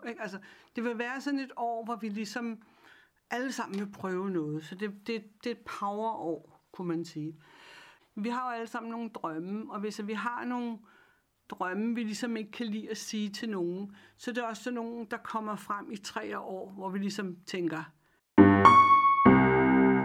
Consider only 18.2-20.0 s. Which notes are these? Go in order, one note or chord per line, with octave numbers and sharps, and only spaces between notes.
G2
C#6
C2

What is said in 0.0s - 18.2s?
Ikke? Altså, det vil være sådan et år, hvor vi ligesom alle sammen vil prøve noget. Så det, det, det er et power-år, kunne man sige. Vi har jo alle sammen nogle drømme, og hvis vi har nogle drømme, vi ligesom ikke kan lide at sige til nogen, så det er også sådan nogen, der kommer frem i tre år, hvor vi ligesom tænker,